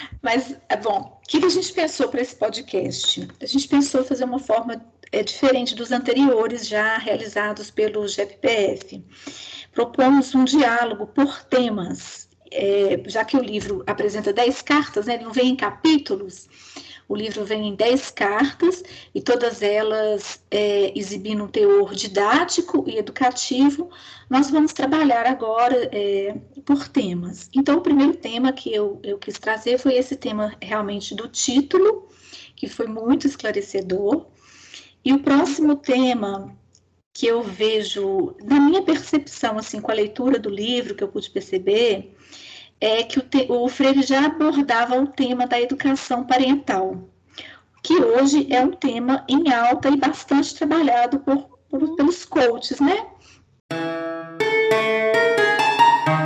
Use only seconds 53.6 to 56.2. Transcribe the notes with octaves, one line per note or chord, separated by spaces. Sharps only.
E3
A4
A3
A#4
G#4
A5
A#5
D#3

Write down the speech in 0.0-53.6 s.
mas, é bom, o que a gente pensou para esse podcast? A gente pensou fazer uma forma é, diferente dos anteriores já realizados pelo GEPPF. Propomos um diálogo por temas, é, já que o livro apresenta 10 cartas, né, ele não vem em capítulos, o livro vem em dez cartas e todas elas é, exibindo um teor didático e educativo. Nós vamos trabalhar agora é, por temas. Então, o primeiro tema que eu, eu quis trazer foi esse tema realmente do título, que foi muito esclarecedor. E o próximo tema que eu vejo, na minha percepção, assim, com a leitura do livro, que eu pude perceber, é que o, te, o Freire já abordava o tema da educação parental, que hoje é um tema em alta e bastante trabalhado por, por pelos coaches, né?